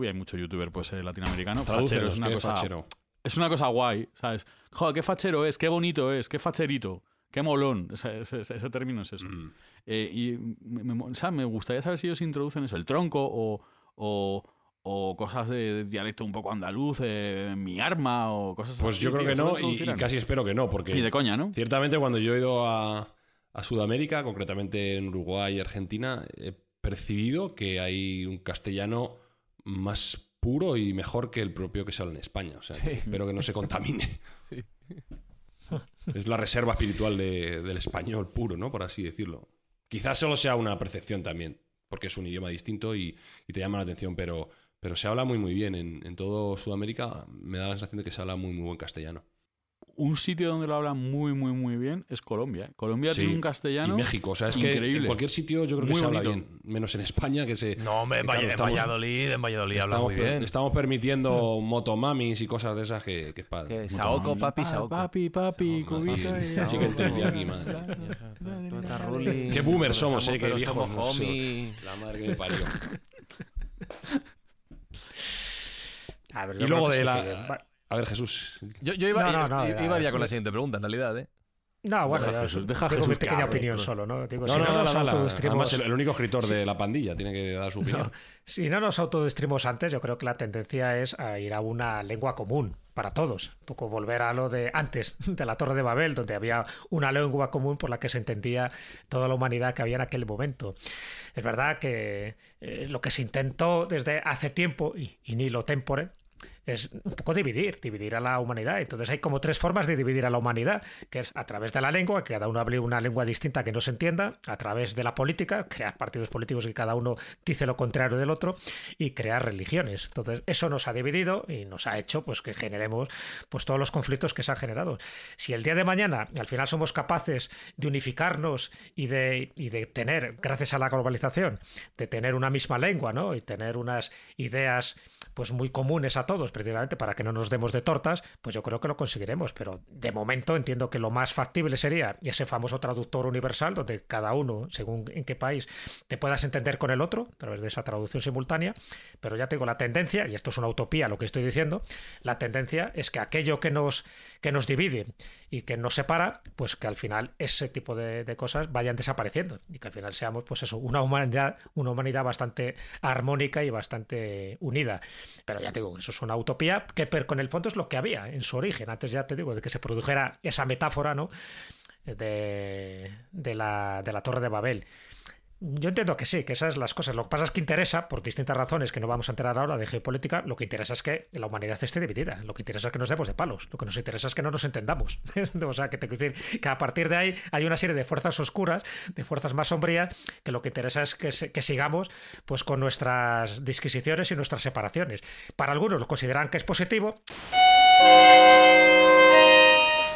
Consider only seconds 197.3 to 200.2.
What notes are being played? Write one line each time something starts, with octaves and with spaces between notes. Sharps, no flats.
F#5
F#3 D#4 C5
D#5 A#5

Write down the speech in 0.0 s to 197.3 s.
y hay mucho youtuber pues eh, latinoamericano, fachero es una ¿qué cosa fachero? es una cosa guay, ¿sabes? Joder, qué fachero es, qué bonito es, qué facherito, qué molón, ese, ese- ese término es eso. Mm. Eh, y me, me- o sea, me gustaría saber si ellos introducen eso, el tronco o, o, o cosas de dialecto un poco andaluz, eh, mi arma o cosas Pues así. yo creo que ¿eso lo no, y, casi espero que no, porque... Ni de coña, ¿no? Ciertamente, cuando yo he ido a, a Sudamérica, concretamente en Uruguay y Argentina, he percibido que hay un castellano más puro y mejor que el propio que se habla en España. O sea, espero que no se contamine. Es la reserva espiritual de- del español puro, ¿no? Por así decirlo. Quizás solo sea una percepción también, porque es un idioma distinto y, y te llama la atención, pero, pero se habla muy, muy bien. En, en todo Sudamérica me da la sensación de que se habla muy, muy buen castellano. Un sitio donde lo hablan muy, muy, muy bien es Colombia. ¿eh? Colombia Sí. tiene un castellano. Y México, o sea, es que increíble. en cualquier sitio yo creo que Muy se habla bien, menos en España que se... No, hombre, en, que, claro, Valle- en estamos- Valladolid, en Valladolid habla muy bien. estamos permitiendo motomamis y cosas de esas que, que es padre. Que Saoko, papi, Saoko. papi, papi, cubito Chicken teriyaki, madre. Qué boomers somos, eh, qué viejos. La madre que me parió. A ver, y luego de sí la... que- A ver, Jesús. Yo, yo iba, No, no, no, iba era- ya con la siguiente pregunta, en realidad, ¿eh? No, bueno, Deja ya Jesús, deja tengo Jesús mi que pequeña hable, opinión pero- solo, ¿no? Digo, No, si no, no, no, nos autodestruimos- Además, el, el único escritor de la pandilla tiene que dar su opinión. Si no nos autodestrimos antes, yo creo que la tendencia es a ir a una lengua común para todos. Un poco volver a lo de antes de la Torre de Babel, donde había una lengua común por la que se entendía toda la humanidad que había en aquel momento. Es verdad que eh, lo que se intentó desde hace tiempo, y, y ni lo tempore, es un poco dividir, dividir a la humanidad. Entonces hay como tres formas de dividir a la humanidad, que es a través de la lengua, que cada uno hable una lengua distinta que no se entienda, a través de la política, crear partidos políticos y cada uno dice lo contrario del otro, y crear religiones. Entonces eso nos ha dividido y nos ha hecho pues que generemos pues todos los conflictos que se han generado. Si el día de mañana al final somos capaces de unificarnos y de, y de tener, gracias a la globalización, de tener una misma lengua, ¿no? Y tener unas ideas pues muy comunes a todos, precisamente para que no nos demos de tortas, pues yo creo que lo conseguiremos. Pero de momento entiendo que lo más factible sería ese famoso traductor universal, donde cada uno, según en qué país, te puedas entender con el otro, a través de esa traducción simultánea. Pero ya tengo la tendencia, y esto es una utopía lo que estoy diciendo, la tendencia es que aquello que nos, que nos divide y que nos separa, pues que al final ese tipo de, cosas vayan desapareciendo y que al final seamos, pues eso, una humanidad, una humanidad bastante armónica y bastante unida. Pero ya te digo, eso es una utopía que con el fondo es lo que había en su origen. Antes ya te digo, de que se produjera esa metáfora, ¿no? De, de la, de la Torre de Babel. Yo entiendo que sí, que esas son las cosas. Lo que pasa es que interesa, por distintas razones que no vamos a enterar ahora de geopolítica, lo que interesa es que la humanidad esté dividida. Lo que interesa es que nos demos de palos. Lo que nos interesa es que no nos entendamos. o sea, que te quiero decir que a partir de ahí hay una serie de fuerzas oscuras, de fuerzas más sombrías, que lo que interesa es que, que sigamos pues con nuestras disquisiciones y nuestras separaciones. Para algunos lo consideran que es positivo,